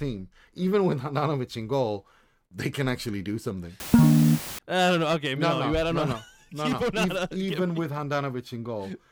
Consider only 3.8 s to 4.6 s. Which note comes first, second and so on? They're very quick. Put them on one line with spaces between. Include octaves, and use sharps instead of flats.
A#3 D#3 D4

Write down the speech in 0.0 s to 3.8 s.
team, even with Handanovic in goal, they can actually do something.